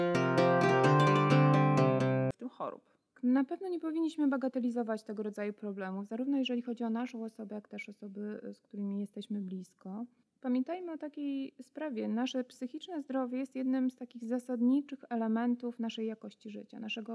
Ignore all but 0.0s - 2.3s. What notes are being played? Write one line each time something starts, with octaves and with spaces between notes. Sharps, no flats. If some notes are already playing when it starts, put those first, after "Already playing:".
Already playing: F3 F4
C3 A#4
F3 G4
C3 G4
A#4
D3 C5
D5
G3
D5
D3 C4
G3
C3
C3